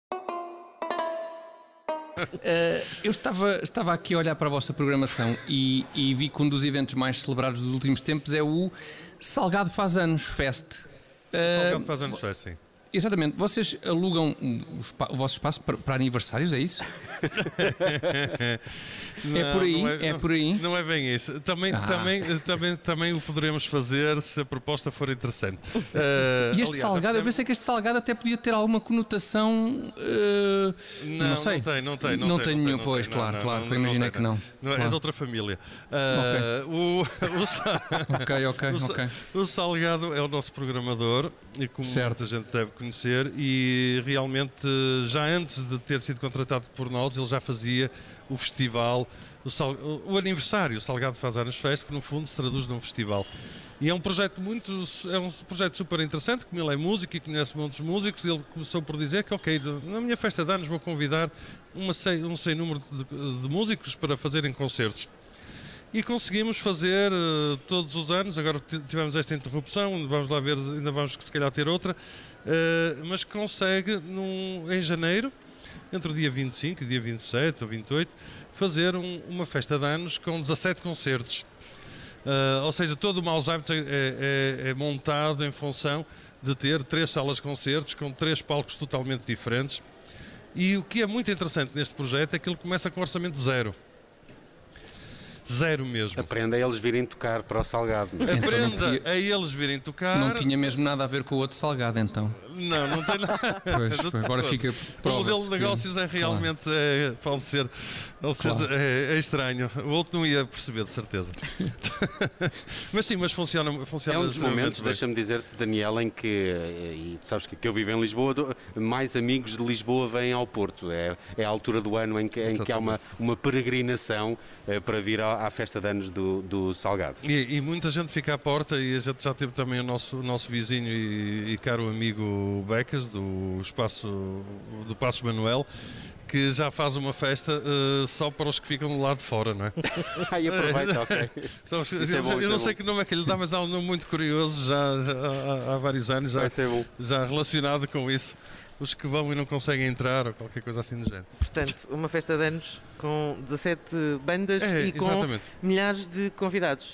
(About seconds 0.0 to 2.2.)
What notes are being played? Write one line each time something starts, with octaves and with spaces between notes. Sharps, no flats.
F#4
F4
E4
F4
E4
D#4